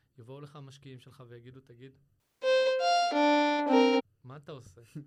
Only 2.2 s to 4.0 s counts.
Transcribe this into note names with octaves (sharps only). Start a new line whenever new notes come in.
C5
F5
D4
C4 A#4